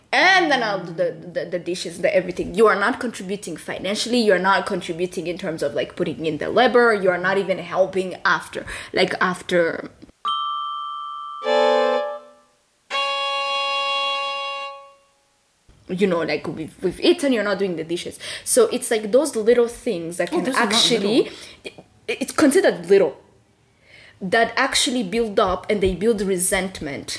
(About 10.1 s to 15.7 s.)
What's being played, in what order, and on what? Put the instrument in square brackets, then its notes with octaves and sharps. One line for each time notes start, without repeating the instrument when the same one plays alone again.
[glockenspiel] D6 E6 G7
[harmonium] B3 A4 C5 [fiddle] D5 G#5
[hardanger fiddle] C#5 G#5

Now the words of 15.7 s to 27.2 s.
you know, like we've, we've eaten. You're not doing the dishes. So it's like those little things that oh, can those are actually, it's considered little that actually build up and they build resentment.